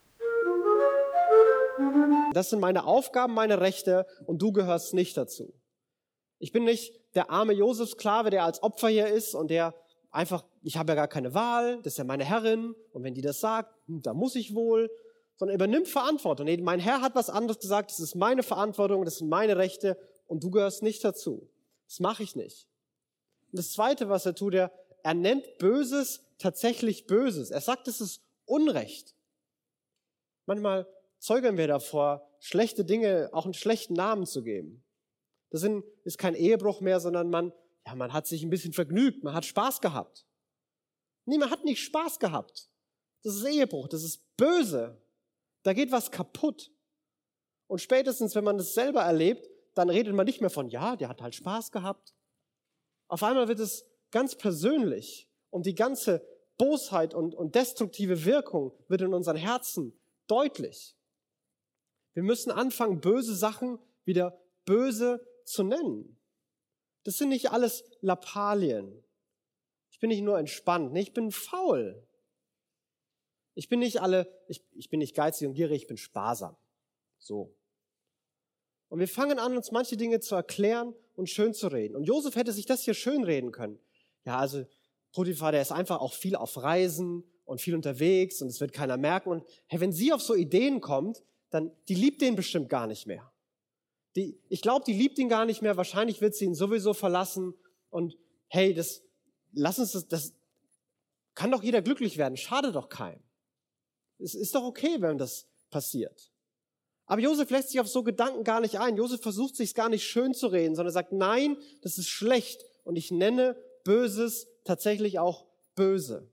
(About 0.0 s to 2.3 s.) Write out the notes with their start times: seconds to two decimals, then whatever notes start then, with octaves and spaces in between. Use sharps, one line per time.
0.21 A#4
0.44 F4
0.63 G#4
0.77 C#5
1.13 F5
1.29 A4
1.45 C5
1.78 C#4
1.92 D4
2.11 A5